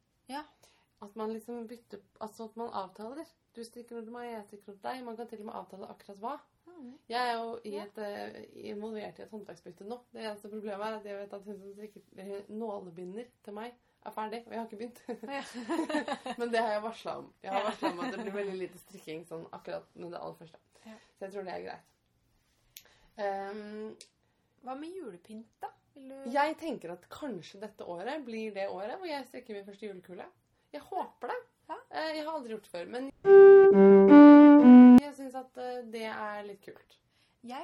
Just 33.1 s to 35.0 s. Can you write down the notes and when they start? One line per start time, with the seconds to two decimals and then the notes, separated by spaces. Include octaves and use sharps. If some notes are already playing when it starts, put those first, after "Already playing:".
33.26 G4
33.74 G3
34.09 D4
34.60 B3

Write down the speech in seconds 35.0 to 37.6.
jeg syns at eh, det er litt kult. Jeg